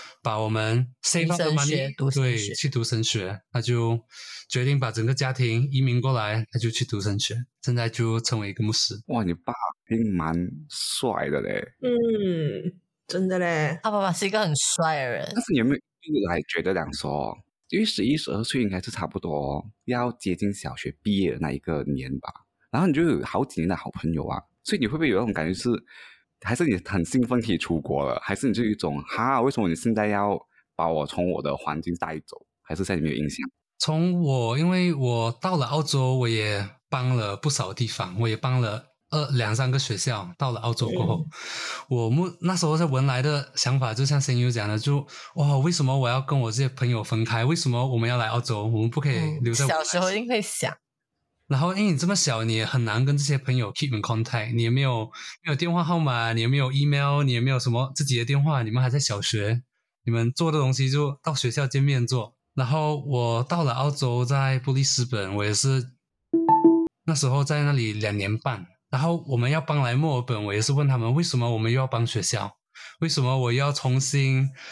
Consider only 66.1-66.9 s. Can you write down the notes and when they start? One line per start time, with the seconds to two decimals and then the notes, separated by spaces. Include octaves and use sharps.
66.34 E4
66.49 A5
66.65 E4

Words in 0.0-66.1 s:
把我们 save up 的 money 对去读神学，他就 决定把整个家庭移民过来，他就去读神学，现在就成为一个牧师。哇，你爸并蛮帅的嘞！嗯，真的嘞，他爸爸是一个很帅的人。但是你有没有来觉得两说？因为十一、十二岁应该是差不多要接近小学毕业的那一个年吧？然后你就有好几年的好朋友啊，所以你会不会有那种感觉是，还是你很兴奋可以出国了，还是你就一种哈，为什么你现在要把我从我的环境带走？还是在你没有印象？从我，因为我到了澳洲，我也帮了不少地方，我也帮了二两三个学校。到了澳洲过后，我目那时候在文莱的想法，就像声优讲的，就哇，为什么我要跟我这些朋友分开？为什么我们要来澳洲？我们不可以留在、嗯小时候一定会想，然后，因为你这么小，你也很难跟这些朋友 keep in contact，你也没有 没有电话号码，你也没有 email，你也没有什么自己的电话，你们还在小学，你们做的东西就到学校见面做。然后我到了澳洲，在布里斯本，我也是